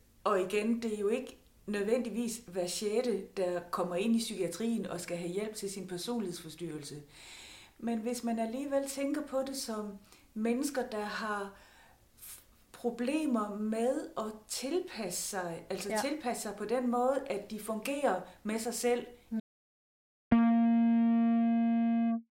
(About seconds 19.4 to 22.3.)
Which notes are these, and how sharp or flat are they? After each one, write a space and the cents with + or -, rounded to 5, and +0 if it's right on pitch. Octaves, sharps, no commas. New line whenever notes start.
A#3 -15